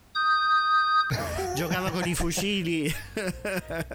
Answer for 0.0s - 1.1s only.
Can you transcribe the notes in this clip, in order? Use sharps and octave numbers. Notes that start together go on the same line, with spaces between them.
D#6 G6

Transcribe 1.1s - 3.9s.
giocava con i fucili.